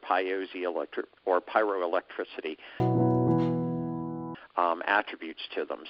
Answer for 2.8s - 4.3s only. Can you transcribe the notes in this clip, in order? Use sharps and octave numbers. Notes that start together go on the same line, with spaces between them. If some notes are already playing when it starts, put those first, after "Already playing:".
Already playing: B2 F#3 B3 E4
B2 F#3 B3 E4
E3 B3 E4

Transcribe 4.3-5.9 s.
um, attributes to them.